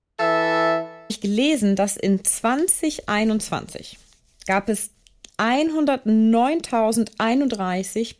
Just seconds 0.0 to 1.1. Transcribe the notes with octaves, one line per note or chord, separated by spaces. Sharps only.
E3 A4 E5